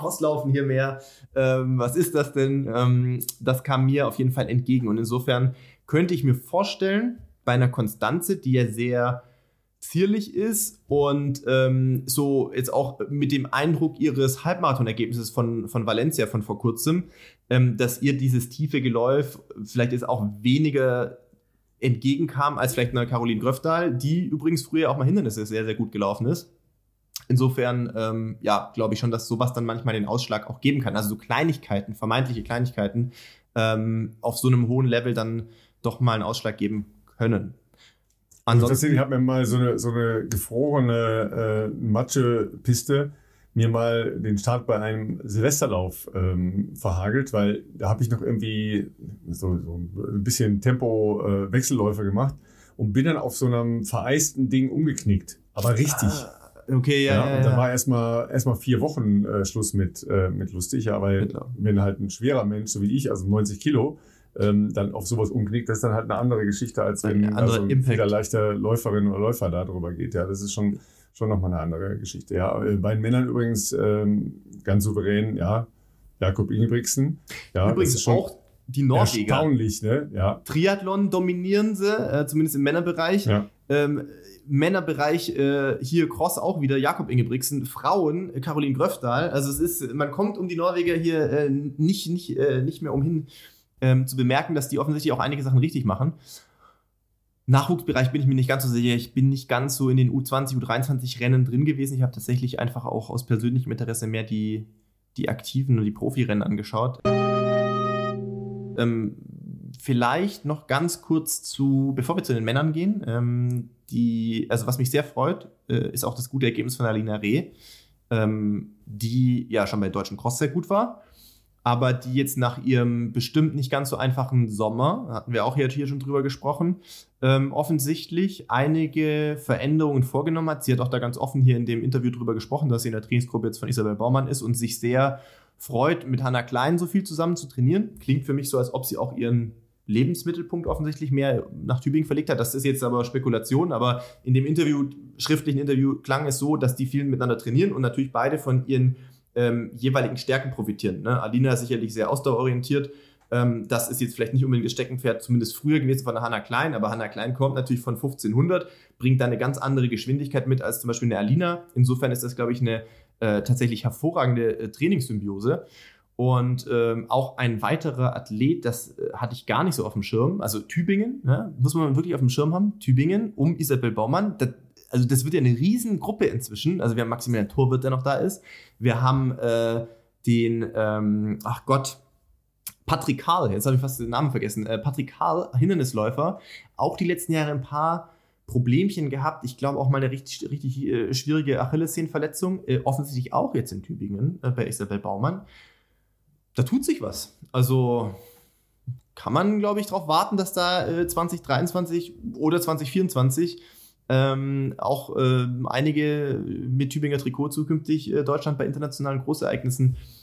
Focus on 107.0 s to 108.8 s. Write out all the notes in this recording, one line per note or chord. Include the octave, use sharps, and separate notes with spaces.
B2 G#3 G4 D#5